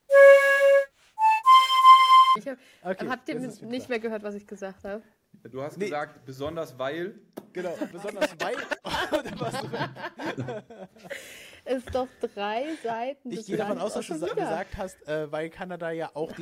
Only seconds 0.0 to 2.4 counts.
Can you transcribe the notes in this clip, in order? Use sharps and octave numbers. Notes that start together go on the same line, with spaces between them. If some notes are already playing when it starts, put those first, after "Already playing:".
C#5
A5
C6
C6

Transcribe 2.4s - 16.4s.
Ich hab, Okay, habt ihr nicht klar. mehr gehört, was ich gesagt habe? Du hast Nee. gesagt, besonders weil. Genau, besonders weil. Ist doch drei Seiten. ich des gehe davon aus, dass du gesagt hast, äh, weil Kanada ja auch die